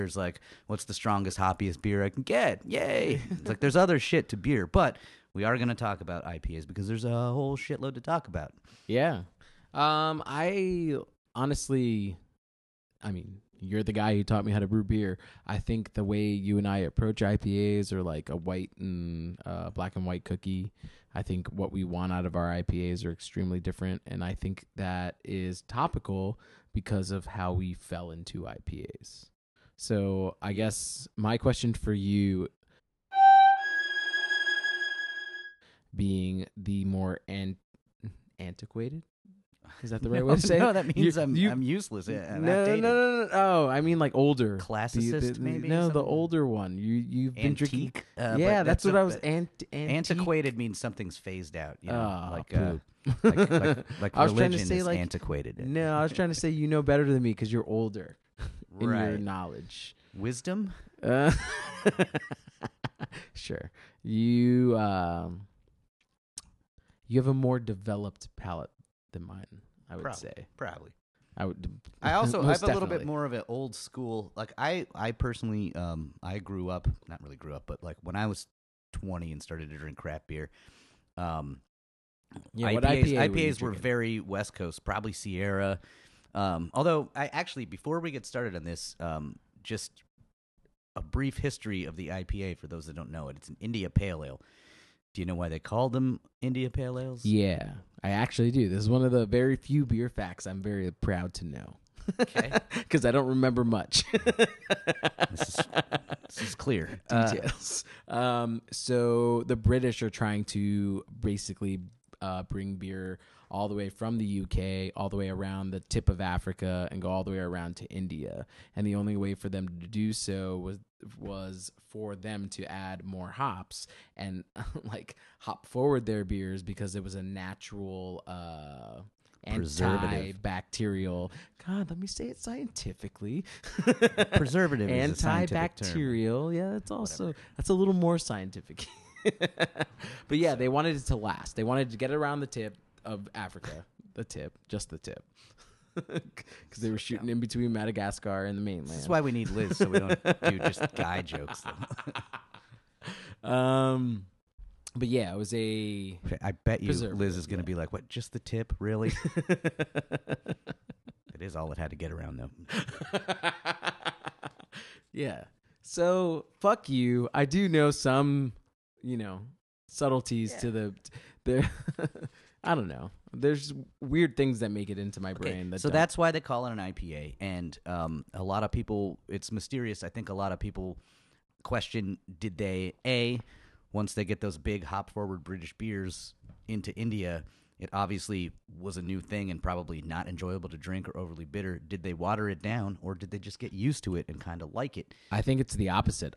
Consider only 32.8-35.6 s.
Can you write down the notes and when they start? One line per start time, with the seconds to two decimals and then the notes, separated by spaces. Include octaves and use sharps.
33.14 G5
33.60 G#6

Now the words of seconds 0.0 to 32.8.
is like what's the strongest hoppiest beer i can get yay it's like there's other shit to beer but we are going to talk about ipas because there's a whole shitload to talk about Yeah. Um, I honestly, I mean, You're the guy who taught me how to brew beer. I think the way you and I approach IPAs are like a white and uh, black and white cookie. I think what we want out of our IPAs are extremely different, and I think that is topical because of how we fell into IPAs. So I guess my question for you,